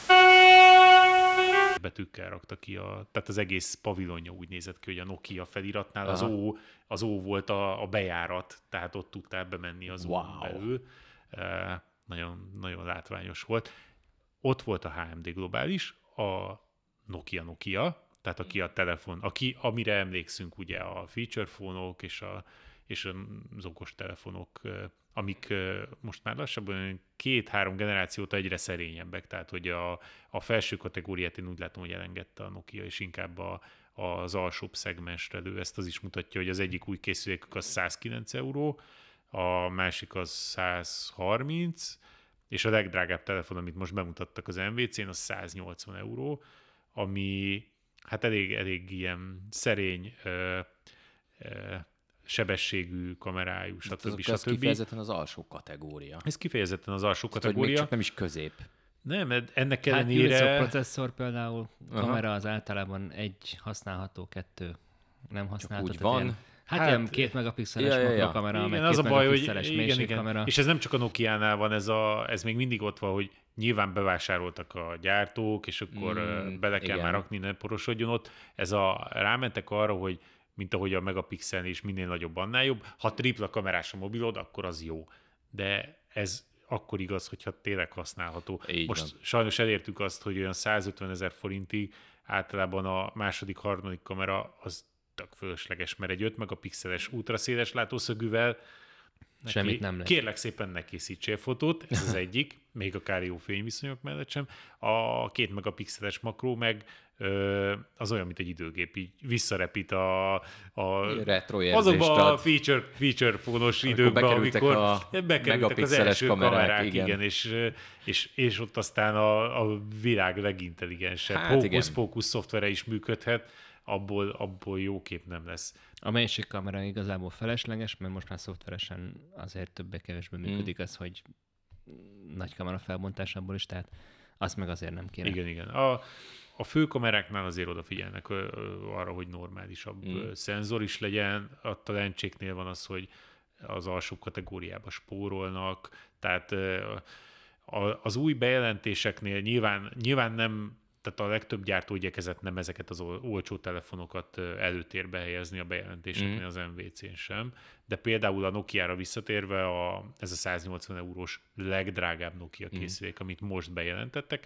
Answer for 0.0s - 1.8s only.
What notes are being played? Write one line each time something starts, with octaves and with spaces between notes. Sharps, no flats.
F#4
F#4
G4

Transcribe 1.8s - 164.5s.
betűkkel rakta ki, a, tehát az egész pavilonja úgy nézett ki, hogy a Nokia feliratnál az ó, az ó volt a, a bejárat, tehát ott tudtál bemenni az wow. belül nagyon, nagyon látványos volt. Ott volt a HMD globális, a Nokia Nokia, tehát aki a telefon, aki, amire emlékszünk ugye a feature fónok és, a, és az okos telefonok, amik most már lassabban két-három generációt egyre szerényebbek, tehát hogy a, a felső kategóriát én úgy látom, hogy elengedte a Nokia, és inkább a, az alsóbb szegmensre lő. Ezt az is mutatja, hogy az egyik új készülékük az 109 euró, a másik az 130, és a legdrágább telefon, amit most bemutattak az MVC-n, az 180 euró, ami hát elég, elég ilyen szerény ö, ö, sebességű kamerájú, stb. stb. Ez kifejezetten az alsó kategória. Ez kifejezetten az alsó kategória. Még csak nem is közép. Nem, ennek hát ellenére... Hát a processzor például, kamera az általában egy használható, kettő nem használható. Úgy van. Ilyen Hát, hát ilyen két megapixeles ja, ja, ja. kamera, igen, meg az a baj, hogy igen, igen. És ez nem csak a Nokia-nál van, ez, a, ez még mindig ott van, hogy nyilván bevásároltak a gyártók, és akkor mm, bele kell igen. már rakni, ne porosodjon ott. Ez a, rámentek arra, hogy mint ahogy a megapixel is minél nagyobb, annál jobb. Ha tripla kamerás a mobilod, akkor az jó. De ez akkor igaz, hogyha tényleg használható. Így Most van. sajnos elértük azt, hogy olyan 150 ezer forintig általában a második, harmadik kamera az tök fölösleges, mert egy 5 megapixeles ultraszéles látószögűvel Neki, Semmit nem lehet. Kérlek szépen ne készítsél fotót, ez az egyik, még akár jó fényviszonyok mellett sem. A két megapixeles makró meg ö, az olyan, mint egy időgép, így visszarepít a, a azokban a feature, feature fónos időkben, amikor a bekerültek az első kamerák, kamerák igen. igen, és, és, és ott aztán a, a világ legintelligensebb hát hókusz-pókusz szoftvere is működhet, abból, abból jó kép nem lesz. A másik kamera igazából felesleges, mert most már szoftveresen azért többé-kevésbé működik mm. az, hogy nagy kamera felbontásából is, tehát azt meg azért nem kéne. Igen, igen. A, a fő kameráknál azért odafigyelnek arra, hogy normálisabb mm. szenzor is legyen. A lencséknél van az, hogy az alsó kategóriába spórolnak, tehát az új bejelentéseknél nyilván, nyilván nem tehát a legtöbb gyártó igyekezett nem ezeket az olcsó telefonokat előtérbe helyezni a bejelentéseknél mm. az MVC-n sem, de például a Nokia-ra visszatérve a, ez a 180 eurós legdrágább Nokia mhm. készülék, mm. amit most bejelentettek,